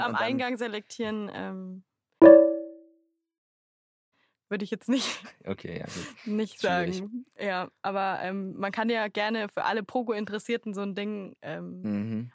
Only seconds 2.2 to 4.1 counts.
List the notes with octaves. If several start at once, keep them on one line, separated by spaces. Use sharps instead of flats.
E4 C#5 D5